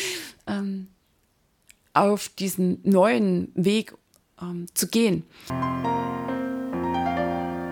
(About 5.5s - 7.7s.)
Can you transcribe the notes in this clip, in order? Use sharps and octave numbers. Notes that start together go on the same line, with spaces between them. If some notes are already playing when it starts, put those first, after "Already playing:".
Already playing: F2 C3 C6
C6
A#3 A#5
C4
F2
A#5
G5
F5
F3 D5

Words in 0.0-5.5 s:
ähm, auf diesen neuen Weg ähm, zu gehen